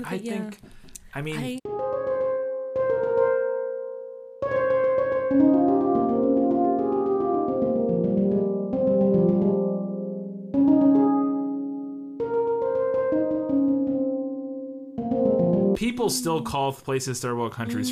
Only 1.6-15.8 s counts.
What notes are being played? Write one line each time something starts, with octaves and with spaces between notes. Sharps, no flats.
G#4
C5
C#5
C5
C5
C5
A#4
A#4
C5
C#5
C5
C#5
C5
C5
C#5
C5
C#4
D#4
F4
G4
F4
A#3
C4
C#4
F4
F4
G4
G#4
G4
G4
F4
D#4
C4
A#3
G#3
F3
G3
G3
G#3
C4
G3
G3
F3
G3
G#3
C#4
D#4
C#4
G#4
A#4
A#4
A#4
C5
C5
C5
D#4
D#4
C#4
C4
C4
A#3
C4
G#3
F3
G3